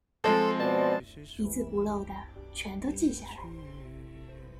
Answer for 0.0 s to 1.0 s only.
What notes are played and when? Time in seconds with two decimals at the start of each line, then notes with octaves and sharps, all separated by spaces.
0.24 F3 G#3 C4 A4
0.60 B2 C5 D5 A5